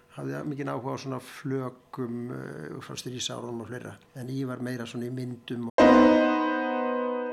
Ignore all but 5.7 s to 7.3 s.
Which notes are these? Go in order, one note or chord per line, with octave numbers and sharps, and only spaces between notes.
B3 D#4 C5